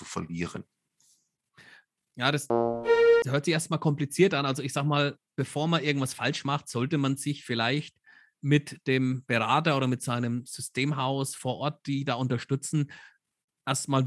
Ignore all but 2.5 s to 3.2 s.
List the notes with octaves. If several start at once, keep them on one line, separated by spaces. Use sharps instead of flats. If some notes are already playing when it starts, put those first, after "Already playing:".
Already playing: A#2
A#4